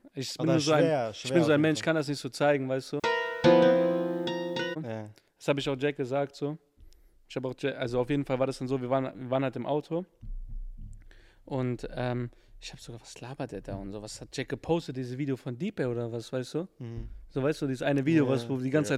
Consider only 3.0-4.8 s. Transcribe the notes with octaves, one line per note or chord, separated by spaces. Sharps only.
A#4 B4 E5 A#5
F3 B3 E4
C4
A#5
B4 A#5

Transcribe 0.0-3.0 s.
Ich bin, so schwer, ein, ich schwer bin so ein Mensch, kann das nicht so zeigen, weißt du?